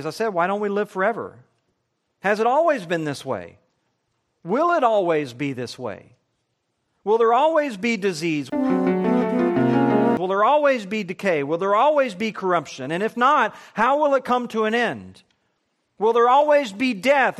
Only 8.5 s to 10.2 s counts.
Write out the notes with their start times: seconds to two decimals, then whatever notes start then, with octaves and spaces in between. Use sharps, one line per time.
8.52 C4 D4
8.70 F#3
8.87 F#3
9.03 A3 B3
9.21 A3
9.30 B3
9.39 F4
9.56 C3 A#3
9.73 C#4
9.90 G#3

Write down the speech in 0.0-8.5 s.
As I said, why don't we live forever? Has it always been this way? Will it always be this way? Will there always be disease?